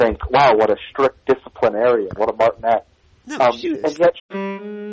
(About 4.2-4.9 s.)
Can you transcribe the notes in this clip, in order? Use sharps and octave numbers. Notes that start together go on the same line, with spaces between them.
G3
G#3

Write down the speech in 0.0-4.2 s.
think, wow, what a strict disciplinarian, what a martinet. No, um, was... And yet